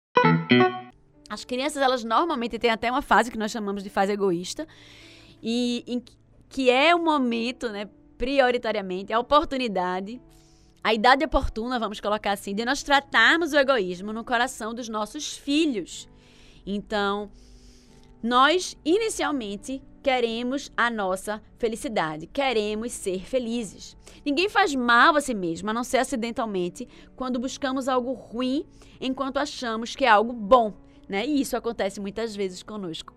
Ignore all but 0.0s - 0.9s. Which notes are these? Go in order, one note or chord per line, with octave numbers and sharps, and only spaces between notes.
B4
E2 A4
B2
F#4